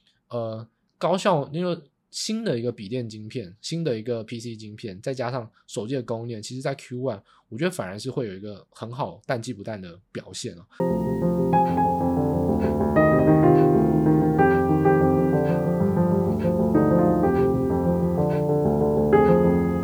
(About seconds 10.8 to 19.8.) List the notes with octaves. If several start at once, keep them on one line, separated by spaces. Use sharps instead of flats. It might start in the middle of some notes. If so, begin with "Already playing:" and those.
Already playing: C3 F3 A#5
D2
C3
F3
C3
F3 G#5
F2
G#5
F2
F2
D3
F2
D2
D2
D2
D#3 D#5
C3
D#5
D#3
C3 F4
C3
D2
D#3
D#3
D#3
F2 G4
F2
D#3
F2 G4
F2
F2
D3
F3
F3
G2
F3
G2
D2
F3
D2
D3 D#4
F3
F4
D2
F2 G4
C3
C3
F2
F3
F3
D3
D3
D3
D2
D3
D2
F2 G#4
F3
F2